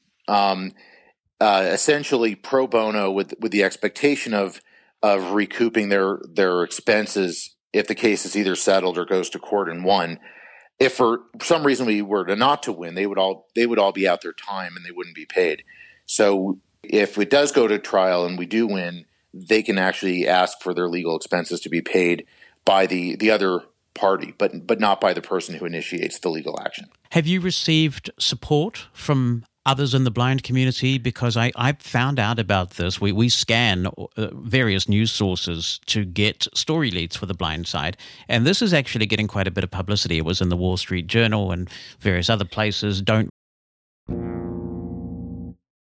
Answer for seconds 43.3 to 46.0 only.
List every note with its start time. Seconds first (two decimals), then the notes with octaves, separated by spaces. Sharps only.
44.09 B1 F2 A#2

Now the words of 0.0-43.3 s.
um, uh, essentially pro bono with with the expectation of of recouping their their expenses if the case is either settled or goes to court and won. if for some reason we were to not to win, they would all they would all be out their time and they wouldn't be paid. So if it does go to trial and we do win, they can actually ask for their legal expenses to be paid by the the other party, but but not by the person who initiates the legal action. Have you received support from others in the blind community because I, I found out about this. We, we scan uh, various news sources to get story leads for the blind side. And this is actually getting quite a bit of publicity. It was in the Wall Street Journal and various other places. Don't